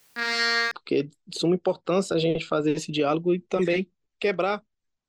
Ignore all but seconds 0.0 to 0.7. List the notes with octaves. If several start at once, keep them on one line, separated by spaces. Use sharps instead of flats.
A#3